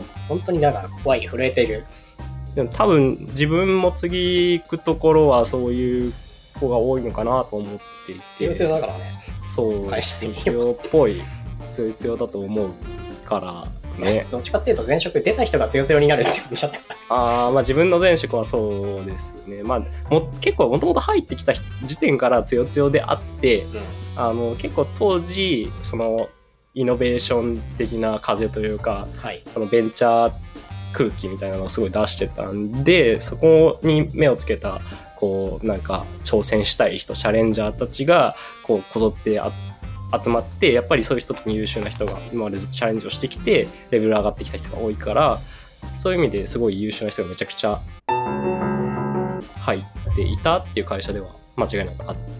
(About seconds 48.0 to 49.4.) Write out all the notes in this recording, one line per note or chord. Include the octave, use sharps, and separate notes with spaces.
B2 A5
C#2
F#3
C#2
B2
C#2
F#3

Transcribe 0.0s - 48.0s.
本当にだから怖い、震えてる。でも多分自分も次行くところはそういう子が多いのかなと思っていて。強強だからね。そう。会社的に強っぽい、強い強だと思うからね。どっちかっていうと前職出た人が強強になるって言っちゃった。ああ、まあ自分の前職はそうですね。まあ、も結構もともと入ってきた時点から強強であって、あの、結構当時、その、イノベーション的な風というか、はい。そのベンチャー空気みたいなのをすごい出してたんで、そこに目をつけた、こう、なんか、挑戦したい人、チャレンジャーたちが、こう、こぞってあ集まって、やっぱりそういう人に優秀な人が今までずっとチャレンジをしてきて、レベル上がってきた人が多いから、そういう意味ですごい優秀な人がめちゃくちゃ